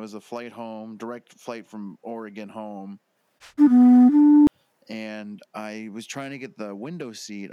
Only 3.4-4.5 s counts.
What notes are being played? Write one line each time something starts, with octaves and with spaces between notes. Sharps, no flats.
D4
B3
D4